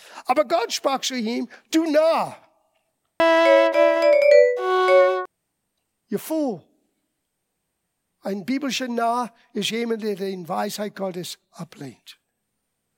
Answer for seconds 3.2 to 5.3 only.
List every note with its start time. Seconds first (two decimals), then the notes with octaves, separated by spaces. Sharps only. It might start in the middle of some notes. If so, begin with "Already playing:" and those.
Already playing: E4
3.45 C#5
3.74 E4 D5
4.02 D5
4.13 C#5
4.22 D5
4.31 B4
4.60 F#4
4.88 C#5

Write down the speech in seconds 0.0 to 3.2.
Aber Gott sprach zu ihm, du Narr,